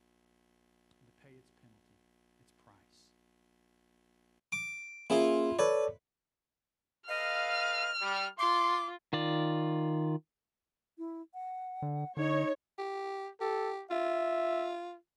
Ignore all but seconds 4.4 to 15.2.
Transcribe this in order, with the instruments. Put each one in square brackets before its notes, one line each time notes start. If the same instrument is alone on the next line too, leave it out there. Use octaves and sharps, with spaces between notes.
[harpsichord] D6
[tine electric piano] A#3 C#4 G#4 [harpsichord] E4 F4
[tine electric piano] A4 C#5 D5 [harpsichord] B4
[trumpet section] A4 B4 F5 [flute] D#5 [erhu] F6
[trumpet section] G3
[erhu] F4 [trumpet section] C6 [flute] D6
[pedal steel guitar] D#3 F4 D5
[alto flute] E4
F#5
[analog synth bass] D3
[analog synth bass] D3 [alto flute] D#4 [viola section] C#5
[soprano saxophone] G4
[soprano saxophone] G4 [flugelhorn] A4
[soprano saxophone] F4 [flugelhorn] E5